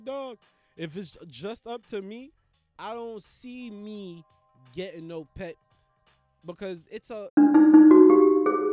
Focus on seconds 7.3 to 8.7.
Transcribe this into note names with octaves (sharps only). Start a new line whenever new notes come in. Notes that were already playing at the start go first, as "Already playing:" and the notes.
D4
D#4
D#4
F#4
G4
G#4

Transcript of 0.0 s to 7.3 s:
dog. If it's just up to me, I don't see me getting no pet because it's a